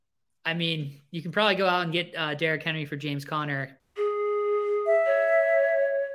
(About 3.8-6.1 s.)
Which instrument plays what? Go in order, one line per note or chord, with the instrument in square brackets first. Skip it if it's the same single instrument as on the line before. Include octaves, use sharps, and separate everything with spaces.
[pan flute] G#4
[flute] E5
[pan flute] C#5